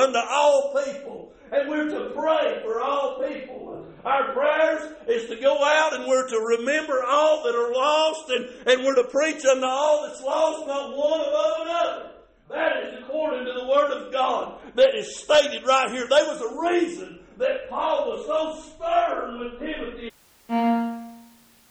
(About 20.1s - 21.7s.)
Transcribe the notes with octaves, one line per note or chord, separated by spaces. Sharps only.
A#3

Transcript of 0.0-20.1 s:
unto all people. And we're to pray for all people. Our prayers is to go out and we're to remember all that are lost and, and we're to preach unto all that's lost, not one above another. That is according to the Word of God that is stated right here. There was a reason that Paul was so stern with Timothy